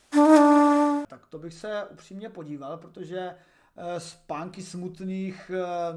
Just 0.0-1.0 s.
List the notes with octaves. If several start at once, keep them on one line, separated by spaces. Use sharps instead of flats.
D4
D#4
D4